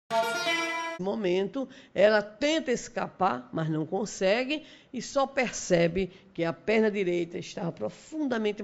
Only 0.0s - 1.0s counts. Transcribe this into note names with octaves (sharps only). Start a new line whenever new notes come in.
A3
A#4
F4
E4